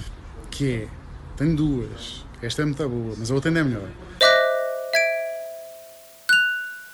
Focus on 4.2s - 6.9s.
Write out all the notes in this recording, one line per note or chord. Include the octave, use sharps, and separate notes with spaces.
C5 D#5 E5 D6 F#6 A#6
E5 G#6 D7
F#6 F7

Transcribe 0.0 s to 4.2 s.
que é, tenho duas, esta é muito boa, mas a outra ainda é melhor,